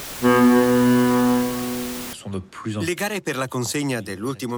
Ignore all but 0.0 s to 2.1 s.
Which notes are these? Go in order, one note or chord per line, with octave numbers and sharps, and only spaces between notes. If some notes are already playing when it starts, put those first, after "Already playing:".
B2
B2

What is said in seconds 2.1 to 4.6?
sono de en Le gare per la consegna dell'ultimo